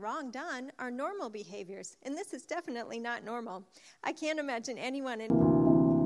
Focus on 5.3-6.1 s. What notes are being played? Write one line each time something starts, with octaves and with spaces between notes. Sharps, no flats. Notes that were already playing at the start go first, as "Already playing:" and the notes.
Already playing: D2 C3 E3 A#3
D2
C3 E3 A#3